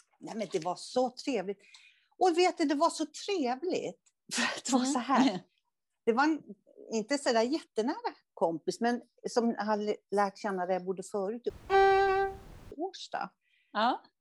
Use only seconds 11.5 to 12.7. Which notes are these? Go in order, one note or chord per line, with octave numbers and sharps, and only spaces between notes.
G4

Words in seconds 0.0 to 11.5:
Nej, men det var så trevligt. Och vet du, det var så trevligt. För att det var så här. Mm. Det var en inte så där jättenära kompis, men som hade lärt känna det jag bodde förut i